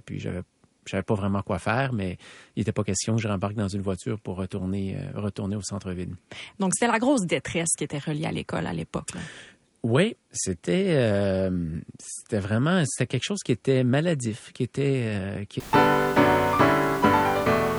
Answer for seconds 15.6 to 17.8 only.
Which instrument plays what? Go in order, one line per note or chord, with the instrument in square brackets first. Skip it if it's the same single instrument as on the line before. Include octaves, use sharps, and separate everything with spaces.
[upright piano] D3 G3 B3 A5
F#2 D3 F#3 B3 D4
D6
D3 G3 C#4 E4 C#6
G2 D3 G3 B3 B5
A5
G5
D5
E2 B2 A3 D5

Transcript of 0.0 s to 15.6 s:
Puis j'avais je savais pas vraiment quoi faire, mais il n'était pas question que je rembarque dans une voiture pour retourner, retourner au centre-ville. Donc, c'était la grosse détresse qui était reliée à l'école à l'époque. Oui, c'était euh, c'était vraiment c'était quelque chose qui était maladif, qui était euh, qui